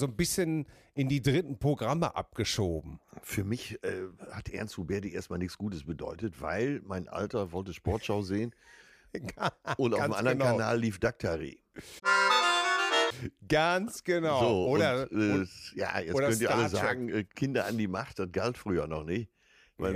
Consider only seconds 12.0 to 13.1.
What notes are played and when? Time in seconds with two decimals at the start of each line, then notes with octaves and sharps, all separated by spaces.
12.06 G3 C5 F6
12.30 B3 A5 D#6
12.42 F4 F5
12.63 F#4
12.78 F4 G4
12.91 D4 E4 A#4